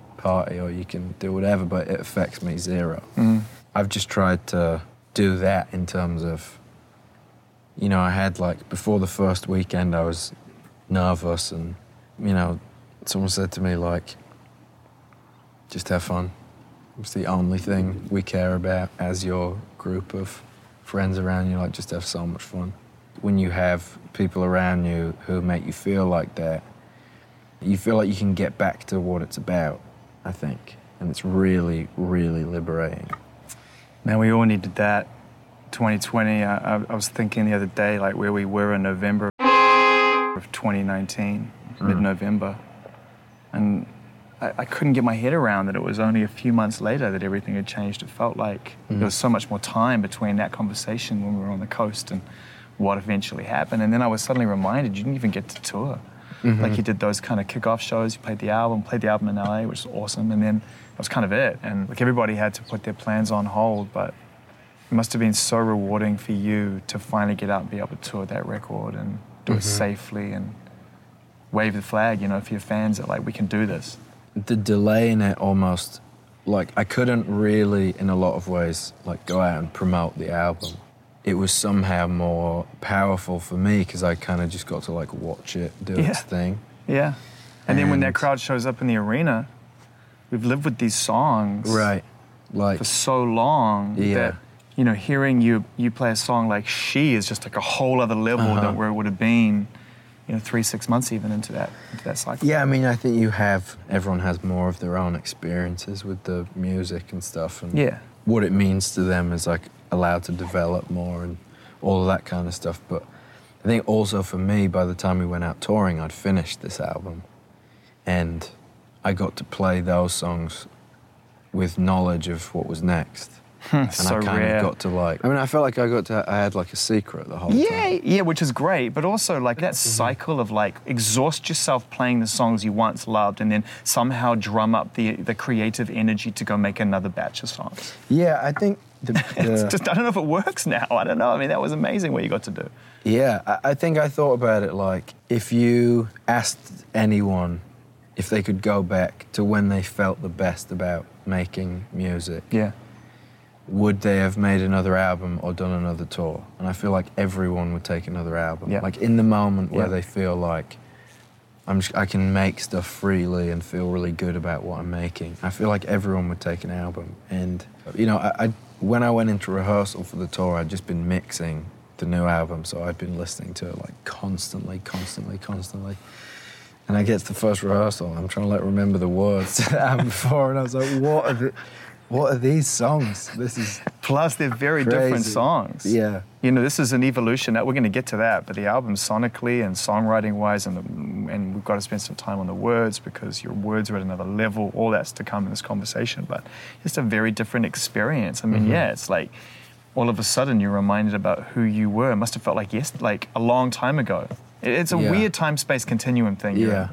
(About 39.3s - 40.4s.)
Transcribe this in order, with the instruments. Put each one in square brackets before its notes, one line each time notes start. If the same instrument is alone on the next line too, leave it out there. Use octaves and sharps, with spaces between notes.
[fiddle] C4 G#4